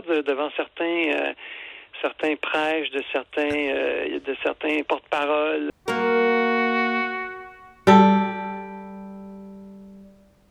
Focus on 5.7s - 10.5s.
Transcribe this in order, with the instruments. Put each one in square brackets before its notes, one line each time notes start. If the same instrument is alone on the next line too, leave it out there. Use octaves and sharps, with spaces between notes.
[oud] A#3 A#4 [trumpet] F#4
[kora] G3 A4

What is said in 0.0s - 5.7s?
devant certains certains prêches, de certains, euh, de certains porte-paroles